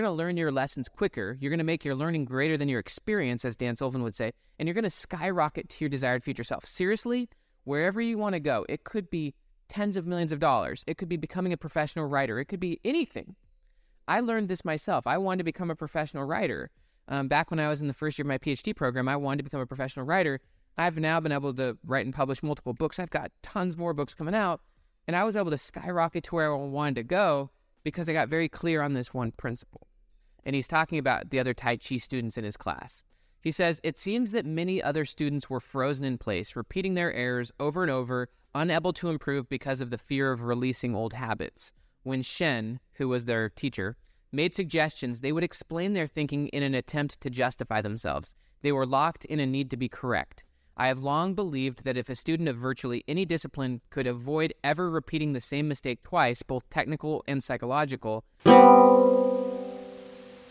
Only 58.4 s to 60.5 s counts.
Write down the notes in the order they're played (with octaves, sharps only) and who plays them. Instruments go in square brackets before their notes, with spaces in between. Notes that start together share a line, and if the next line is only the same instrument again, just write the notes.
[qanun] G3 B3 C4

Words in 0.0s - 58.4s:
to learn your lessons quicker. You're going to make your learning greater than your experience, as Dan Sullivan would say, and you're going to skyrocket to your desired future self. Seriously, wherever you want to go, it could be tens of millions of dollars. It could be becoming a professional writer. It could be anything. I learned this myself. I wanted to become a professional writer. Um, back when I was in the first year of my PhD program, I wanted to become a professional writer. I've now been able to write and publish multiple books. I've got tons more books coming out. And I was able to skyrocket to where I wanted to go because I got very clear on this one principle. And he's talking about the other Tai Chi students in his class. He says, It seems that many other students were frozen in place, repeating their errors over and over, unable to improve because of the fear of releasing old habits. When Shen, who was their teacher, made suggestions, they would explain their thinking in an attempt to justify themselves. They were locked in a need to be correct. I have long believed that if a student of virtually any discipline could avoid ever repeating the same mistake twice, both technical and psychological,